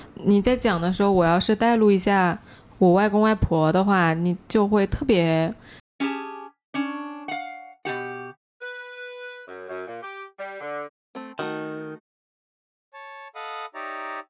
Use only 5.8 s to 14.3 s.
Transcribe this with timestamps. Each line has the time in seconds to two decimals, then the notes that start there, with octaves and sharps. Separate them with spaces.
6.00 C#4 G4 G#4 A5
6.74 C#4 D4
7.28 F5 F#5
7.85 B2 D#3 G4 F#5
8.61 B4
9.48 F#2
9.68 F#2
9.87 A#2
10.02 G4
10.39 G3
10.61 D3
11.15 A3 C4
11.39 D#3 A3 D#4 F#4
12.93 C#5 A5
13.35 A4 D#5 F5 F#5 B5 D#6
13.74 D#4 G4 C#5 D5 E5 A#5